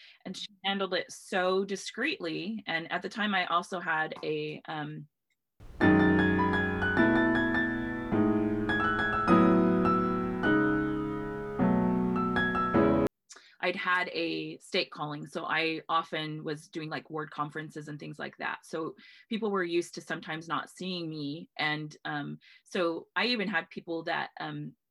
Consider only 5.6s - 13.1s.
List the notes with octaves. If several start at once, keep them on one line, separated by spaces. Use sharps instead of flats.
F#2 D#3 G#3 D#4 A6
A6
G#6
B5
G#6
F#6
B2 A3 E4 A6
A6
G#6
A6
A2 G#3 D#4
G#6
E6
F#6
G#6
E6
A2 F#3 B3 E4 D#6
E6
C#3 G#3 D#4 F#6
B2 F#3 A3
E6
G#6
E6
E2 C#3 G#3 C#4 E4